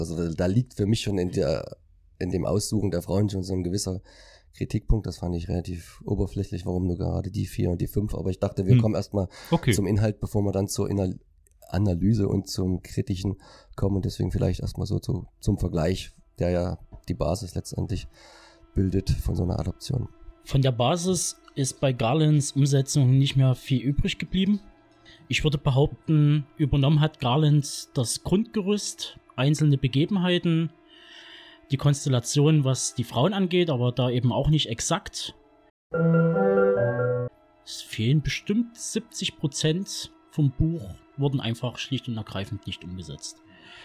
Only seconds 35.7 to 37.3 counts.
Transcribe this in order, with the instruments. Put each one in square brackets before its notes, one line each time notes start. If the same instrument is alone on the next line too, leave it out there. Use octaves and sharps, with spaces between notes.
[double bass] E3 [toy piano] B4
[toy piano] B4
[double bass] G3 [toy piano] B4
[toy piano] B4
[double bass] B2 [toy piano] D5
[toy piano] B4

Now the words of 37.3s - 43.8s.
Es fehlen bestimmt 70 Prozent vom Buch wurden einfach schlicht und ergreifend nicht umgesetzt.